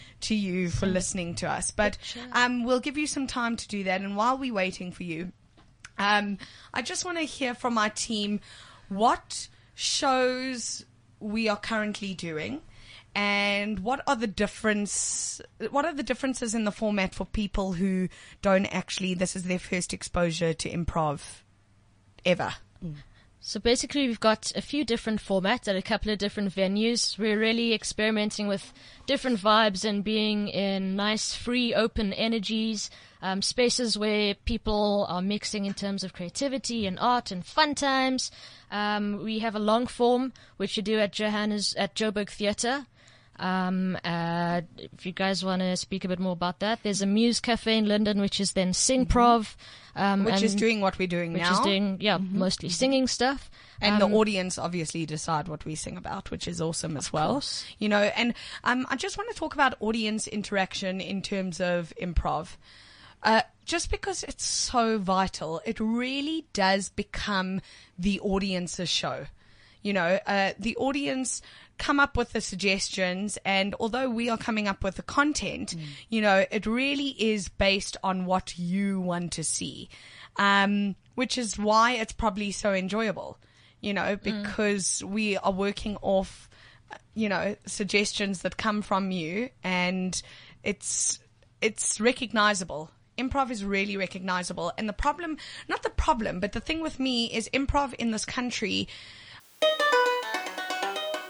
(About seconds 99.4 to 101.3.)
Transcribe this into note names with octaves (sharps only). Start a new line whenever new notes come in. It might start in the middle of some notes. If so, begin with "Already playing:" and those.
D#5
D5
B4
B4
A3
F#4
F#3
F#4
F#4
G3
D#5
F#4